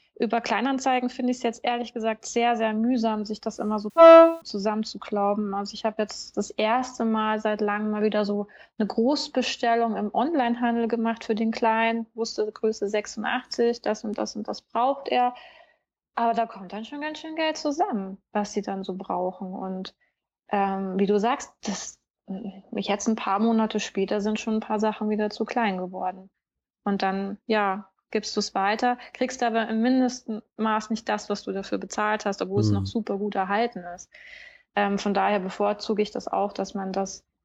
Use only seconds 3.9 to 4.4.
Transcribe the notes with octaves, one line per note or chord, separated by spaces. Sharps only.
E4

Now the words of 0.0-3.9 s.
Über Kleinanzeigen finde ich es jetzt ehrlich gesagt sehr, sehr mühsam, sich das immer so